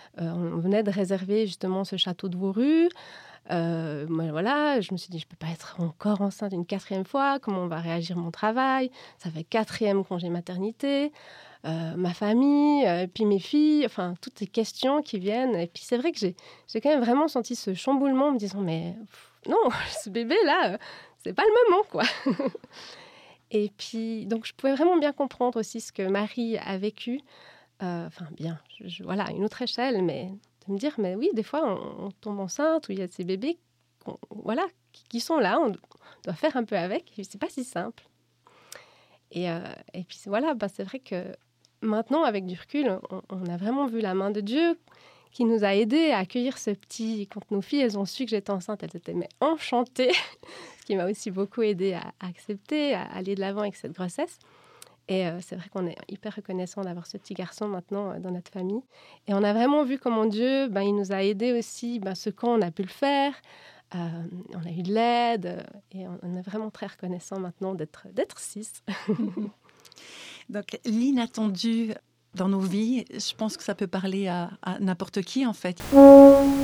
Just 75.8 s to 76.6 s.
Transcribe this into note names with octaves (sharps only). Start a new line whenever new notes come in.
C#4